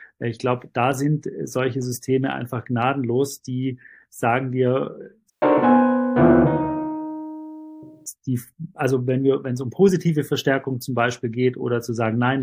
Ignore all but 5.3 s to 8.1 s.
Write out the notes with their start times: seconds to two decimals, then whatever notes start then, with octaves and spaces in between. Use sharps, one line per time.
5.42 D4 D#4 F#4 A4 A#4 C5
5.63 B3 C5 G#5
6.16 D#2 D3 E3 F3 B3
6.47 D#4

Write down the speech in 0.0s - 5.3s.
äh, ich glaube, da sind solche Systeme einfach gnadenlos, die sagen wir,